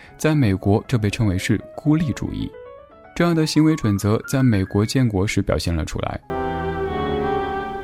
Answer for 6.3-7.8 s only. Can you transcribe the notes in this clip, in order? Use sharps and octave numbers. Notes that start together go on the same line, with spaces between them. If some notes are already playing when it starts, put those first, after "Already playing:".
Already playing: E2 C3 E3 G4
D2 C#3 F#3 F#4
G4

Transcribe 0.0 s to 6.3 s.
在美国，这被称为是孤立主义。这样的行为准则在美国建国时表现了出来。